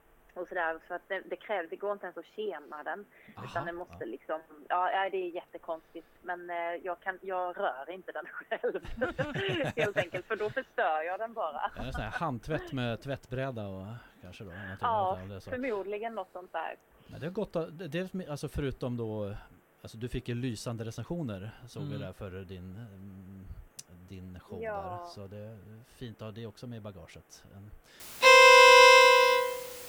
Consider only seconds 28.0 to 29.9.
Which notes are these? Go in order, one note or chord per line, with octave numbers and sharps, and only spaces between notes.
B4 C5